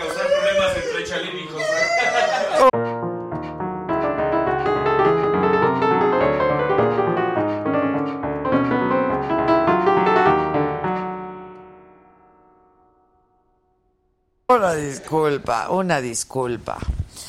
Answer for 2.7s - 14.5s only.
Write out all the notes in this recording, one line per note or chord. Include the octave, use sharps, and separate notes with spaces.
A#2 A#4
F3
D#2
F#3
C#2 E4
D4
C#2 D#4
E4
C#2 F#4
G#4
C#2
A4
G4
E3 G#4
G#4
F#2
A4
A4
C3 A#4
A4
F#3
G#4
C5
D2 C#5
C5
D3
B4
G4
A#2 G#4
G4
F3
F#4
G#2 D#4
D#3 C#4
D4
C#4
D3
D2
C4
B2 C#4
B3
F#3
C4
C#2
E4
C#2
E4
F#3 F4
G4
F#3
A4
F#4
D#2 G4
D3
F#3